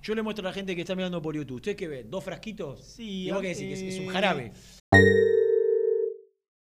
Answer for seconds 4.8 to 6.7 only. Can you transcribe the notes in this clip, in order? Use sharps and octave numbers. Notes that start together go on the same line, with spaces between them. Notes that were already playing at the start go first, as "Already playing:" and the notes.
G2 G4 A4 A#4 A#6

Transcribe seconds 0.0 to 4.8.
Yo le muestro a la gente que está mirando por YouTube. ¿Usted qué ve? ¿Dos frasquitos? Sí, ¿Y vos qué decís? Que es, un eh, jarabe.